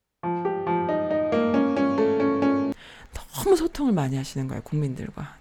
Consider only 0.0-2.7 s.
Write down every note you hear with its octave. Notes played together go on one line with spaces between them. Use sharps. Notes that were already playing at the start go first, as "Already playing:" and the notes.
F3
G4
F3
D#4
D#4
A#3
C#4
C#4
A3
C#4
C#4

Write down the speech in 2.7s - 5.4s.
너무 소통을 많이 하시는 거예요. 국민들과.